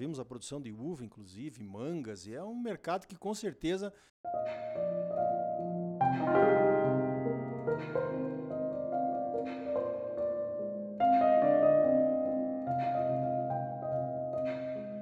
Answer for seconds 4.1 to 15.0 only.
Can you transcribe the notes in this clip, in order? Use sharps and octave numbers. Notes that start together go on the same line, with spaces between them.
F5
A#2 D#5
F3 D5
D#5
A#2 F5
F3
C3 G5
D#4
F4
G4
G3 G#4
C3
A#3
D#3 A#4
C5
C4
C4 D#5
D5
C4 F5
D5
C4 A#4
D5
A#2 C5
A#2 D5
G#3
C4 F5
D#5
D3 D5
D#5
C4
C4
C3 F5
F5
D#5
C3
F5
C3 G5
D#5
C3 F5
C4 D#5
G#3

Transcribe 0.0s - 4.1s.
Vimos a produção de uva, inclusive, mangas, e é um mercado que com certeza